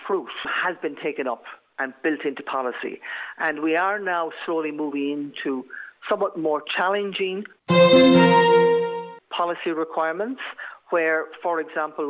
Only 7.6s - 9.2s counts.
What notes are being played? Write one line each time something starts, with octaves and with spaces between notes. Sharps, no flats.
F3 C5
C4 F4
F3 A#4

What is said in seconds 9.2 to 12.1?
policy requirements where, for example,